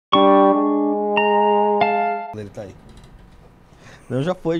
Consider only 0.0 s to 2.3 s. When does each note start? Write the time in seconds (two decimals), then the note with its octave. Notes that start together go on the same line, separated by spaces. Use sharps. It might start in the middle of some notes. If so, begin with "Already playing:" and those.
0.13 G3 D4 C#6
0.54 G#3
1.17 A#5
1.81 F5 A5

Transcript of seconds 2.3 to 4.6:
dele tá aí. Não, já foi,